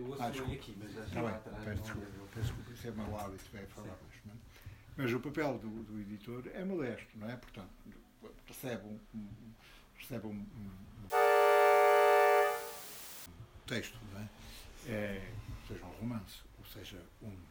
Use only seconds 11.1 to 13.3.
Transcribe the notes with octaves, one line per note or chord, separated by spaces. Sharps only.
G#4 A#4 D5 F#5 A5